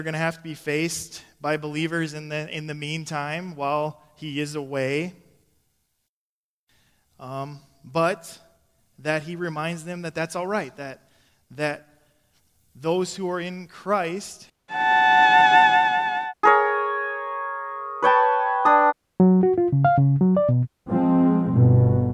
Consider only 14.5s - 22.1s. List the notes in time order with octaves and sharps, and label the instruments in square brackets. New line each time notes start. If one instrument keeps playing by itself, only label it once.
[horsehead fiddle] F#5 A5
[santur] G#4 A#4 C#5
B4 C#5 G5 A5
D4 D#6
[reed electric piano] F#3
F#4
F4
C#3
F5
C#3
F#3
D5
B2
[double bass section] F3 G#3 C4
G1 B2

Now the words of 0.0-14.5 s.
going to have to be faced by believers in the, in the meantime while he is away. Um, but that he reminds them that that's all right, that, that those who are in Christ